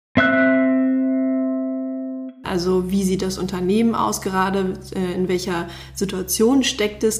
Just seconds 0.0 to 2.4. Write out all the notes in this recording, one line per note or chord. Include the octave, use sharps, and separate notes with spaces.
C4 E5 E6 F#6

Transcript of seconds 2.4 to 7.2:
Also wie sieht das Unternehmen aus gerade? Äh, in welcher Situation steckt es?